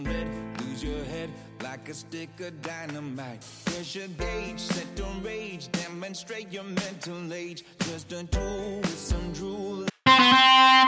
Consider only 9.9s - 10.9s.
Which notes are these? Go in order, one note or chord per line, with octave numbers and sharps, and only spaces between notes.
C4 C6
B3
C4